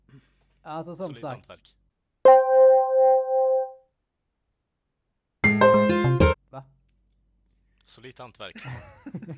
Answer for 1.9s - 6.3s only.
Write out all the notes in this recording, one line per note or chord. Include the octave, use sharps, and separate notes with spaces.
C5 G5
A2 G#3 C7
C5
G#3
F4
C3
D#2 A4 A#4 C5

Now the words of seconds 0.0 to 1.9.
Alltså som Solitt sagt. hantverk.